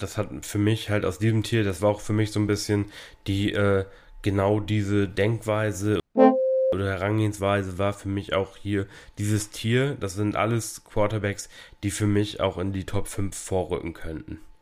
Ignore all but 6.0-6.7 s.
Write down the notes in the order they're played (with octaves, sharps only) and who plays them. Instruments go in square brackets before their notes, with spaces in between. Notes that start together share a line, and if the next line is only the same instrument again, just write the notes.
[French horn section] A3 C4 [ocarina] D5
[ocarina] C5